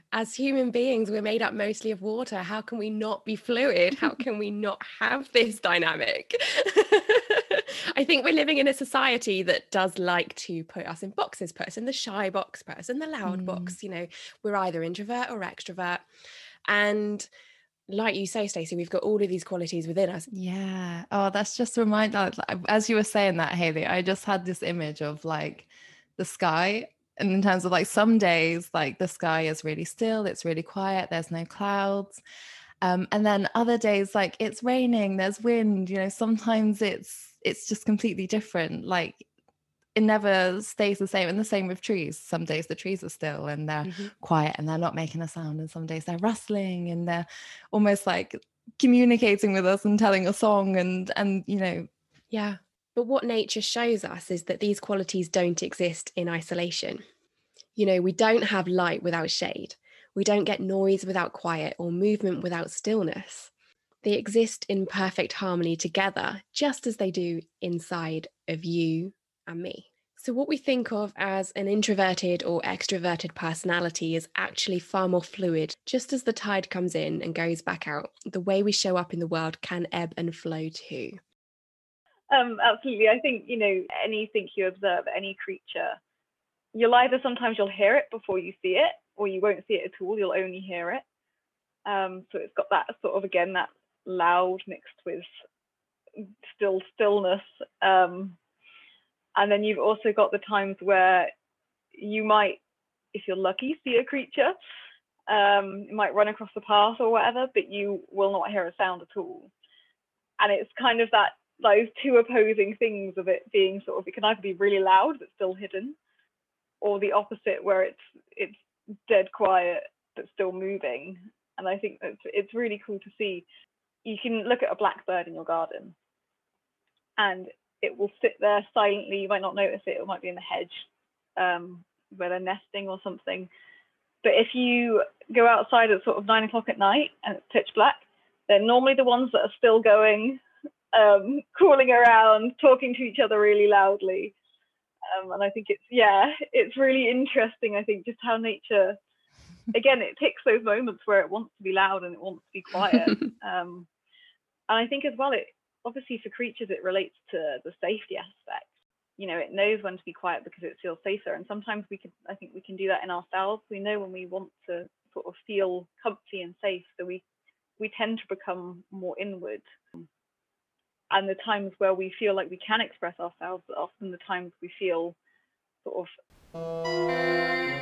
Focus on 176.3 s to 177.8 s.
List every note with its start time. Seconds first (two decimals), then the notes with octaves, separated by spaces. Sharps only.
176.55 E3
176.85 F4 B5
177.09 C4 F4
177.66 C#3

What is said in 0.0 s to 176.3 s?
As human beings, we're made up mostly of water. How can we not be fluid? How can we not have this dynamic? I think we're living in a society that does like to put us in boxes, put us in the shy box, put us in the loud mm. box. You know, we're either introvert or extrovert. And like you say, Stacey, we've got all of these qualities within us. Yeah. Oh, that's just a reminder. As you were saying that, Hayley, I just had this image of like the sky and in terms of like some days like the sky is really still it's really quiet there's no clouds um, and then other days like it's raining there's wind you know sometimes it's it's just completely different like it never stays the same and the same with trees some days the trees are still and they're mm-hmm. quiet and they're not making a sound and some days they're rustling and they're almost like communicating with us and telling a song and and you know yeah but what nature shows us is that these qualities don't exist in isolation. You know, we don't have light without shade. We don't get noise without quiet or movement without stillness. They exist in perfect harmony together, just as they do inside of you and me. So, what we think of as an introverted or extroverted personality is actually far more fluid. Just as the tide comes in and goes back out, the way we show up in the world can ebb and flow too. Um, absolutely. I think, you know, anything you observe, any creature, you'll either sometimes you'll hear it before you see it, or you won't see it at all, you'll only hear it. Um, so it's got that sort of again that loud mixed with still stillness. Um, and then you've also got the times where you might, if you're lucky, see a creature. Um, it might run across the path or whatever, but you will not hear a sound at all. And it's kind of that those two opposing things of it being sort of it can either be really loud but still hidden, or the opposite where it's it's dead quiet but still moving. And I think it's it's really cool to see. You can look at a blackbird in your garden, and it will sit there silently. You might not notice it. It might be in the hedge um, where they're nesting or something. But if you go outside at sort of nine o'clock at night and it's pitch black, they're normally the ones that are still going um, calling around, talking to each other really loudly. Um, and I think it's yeah, it's really interesting. I think just how nature, again, it picks those moments where it wants to be loud and it wants to be quiet. um, and I think as well, it obviously for creatures it relates to the safety aspect. You know, it knows when to be quiet because it feels safer. And sometimes we can, I think, we can do that in ourselves. We know when we want to sort of feel comfy and safe, so we we tend to become more inward and the times where we feel like we can express ourselves are often the times we feel sort of